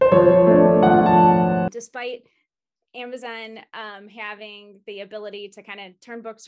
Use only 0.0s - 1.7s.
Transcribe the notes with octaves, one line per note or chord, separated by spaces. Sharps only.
C5
F3 C#5
A3 D4
F3 F#5
A5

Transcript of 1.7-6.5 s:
despite Amazon um, having the ability to kind of turn books